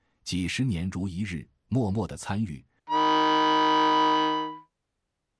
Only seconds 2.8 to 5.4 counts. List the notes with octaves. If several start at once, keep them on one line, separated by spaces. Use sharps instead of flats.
D#3 B5